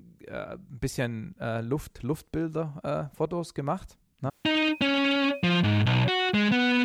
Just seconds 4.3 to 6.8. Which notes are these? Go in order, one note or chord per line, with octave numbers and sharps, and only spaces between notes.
D#4
C#4
F3
G#2
B1
F#4
G#3
B3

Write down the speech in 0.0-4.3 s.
äh, ein bisschen äh, Luft, Luftbilder, äh, Fotos gemacht, ne?